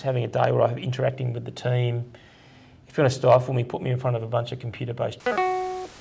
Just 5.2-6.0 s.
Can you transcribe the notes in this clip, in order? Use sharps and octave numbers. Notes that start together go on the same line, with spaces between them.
B3
G#3
F#4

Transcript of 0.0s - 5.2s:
Having a day where I'm interacting with the team. If you want to stifle me, put me in front of a bunch of computer-based